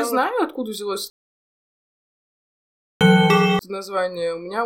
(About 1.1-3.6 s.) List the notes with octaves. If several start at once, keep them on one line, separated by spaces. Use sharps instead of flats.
E3 F#3 F#6 C#7 G7
G#4 G5 D6 E7 G7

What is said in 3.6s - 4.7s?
это название, у меня